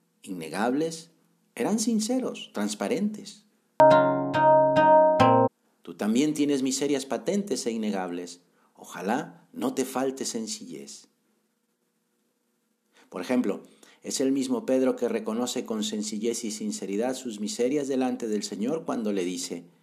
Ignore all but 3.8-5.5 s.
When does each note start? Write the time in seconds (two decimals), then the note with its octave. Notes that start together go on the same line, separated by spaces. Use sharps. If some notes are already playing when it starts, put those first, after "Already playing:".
Already playing: C#3 C#4 D#4
3.90 F#3 F4
4.34 C#3 D#4
4.76 F#3 D#4
5.20 A#2 C4